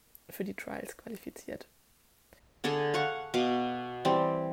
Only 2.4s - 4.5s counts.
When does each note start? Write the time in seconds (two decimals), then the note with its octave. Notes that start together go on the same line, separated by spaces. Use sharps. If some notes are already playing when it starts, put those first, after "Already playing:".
2.64 D3 D4 G#4 A4
2.94 F5 F#5 C#6
3.34 B2 F5 D6
4.05 E3 G3 C4